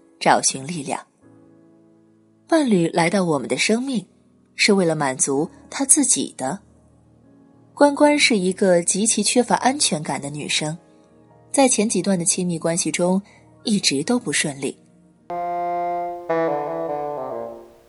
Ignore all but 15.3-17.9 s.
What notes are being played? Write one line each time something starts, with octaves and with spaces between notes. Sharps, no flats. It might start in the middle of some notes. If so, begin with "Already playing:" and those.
Already playing: F3
E3
D3
E3
D3
C3
A#2